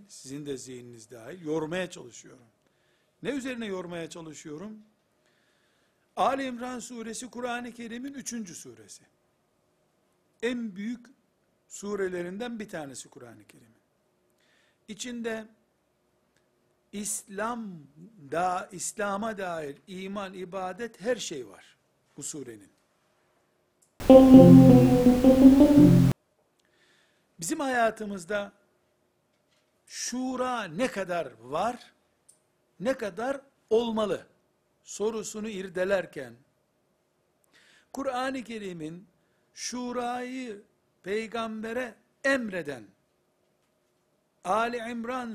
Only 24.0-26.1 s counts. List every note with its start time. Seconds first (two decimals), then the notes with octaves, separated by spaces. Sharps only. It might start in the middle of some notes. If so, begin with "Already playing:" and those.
24.10 C4
24.34 C3 F3 C4
24.70 B3
25.06 B3
25.24 C4
25.42 C#4
25.60 D4
25.78 C3 F3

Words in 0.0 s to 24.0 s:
sizin de zihniniz dahil, yormaya çalışıyorum. Ne üzerine yormaya çalışıyorum? Ali İmran suresi Kur'an-ı Kerim'in üçüncü suresi. En büyük surelerinden bir tanesi Kur'an-ı Kerim'in. İçinde İslam da İslam'a dair iman, ibadet her şey var bu surenin.